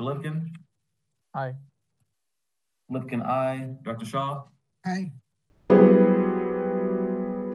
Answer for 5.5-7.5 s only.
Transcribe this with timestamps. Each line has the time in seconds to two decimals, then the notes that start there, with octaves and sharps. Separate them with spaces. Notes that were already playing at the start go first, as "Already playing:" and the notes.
5.70 F#3 G3 B3 E4 G#4 C5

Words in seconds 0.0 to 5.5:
Lipkin? Aye. Lipkin, aye. Dr. Shaw? Aye.